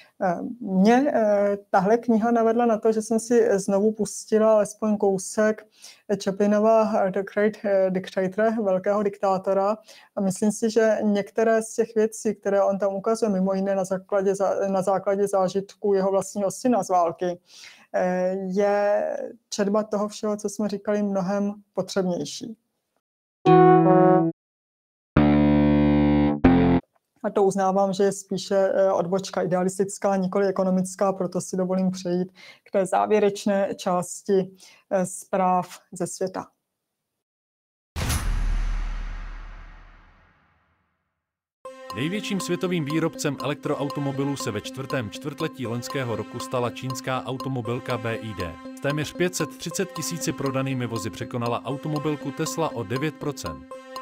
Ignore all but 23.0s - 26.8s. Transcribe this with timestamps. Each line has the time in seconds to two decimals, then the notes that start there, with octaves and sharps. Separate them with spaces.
23.46 E3 F#4
23.85 F#3
25.17 D2
26.44 F1 F2 C4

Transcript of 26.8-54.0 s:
A to uznávám, že je spíše eh, odbočka idealistická, nikoli ekonomická, proto si dovolím přejít k té závěrečné části eh, zpráv ze světa. Největším světovým výrobcem elektroautomobilů se ve čtvrtém čtvrtletí loňského roku stala čínská automobilka BID. S téměř 530 tisíci prodanými vozy překonala automobilku Tesla o 9